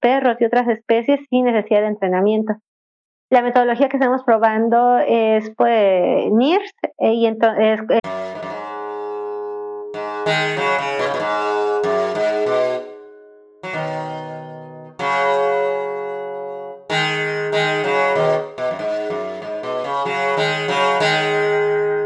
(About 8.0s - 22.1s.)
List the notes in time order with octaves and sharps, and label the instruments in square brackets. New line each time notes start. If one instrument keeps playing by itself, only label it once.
[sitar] F#2
G#2
F#2
G#2
G#2
D#3 G#3
C#3 F#3
C#3
B2
C#3
B2
G#2
F#2
G#2
B2
F#3
B2 D#3
C#3 F#3
D#3 G#3
D#3 G#3
C#3 F#3
B2 D#3
B2
F#2
G#2
F#2
G#2
B2
C#3
C#3 F#3
D#3 G#3
C#3 F#3
D#3 G#3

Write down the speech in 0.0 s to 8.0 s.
perros y otras especies sin necesidad de entrenamiento. La metodología que estamos probando es pues NIRS eh, y entonces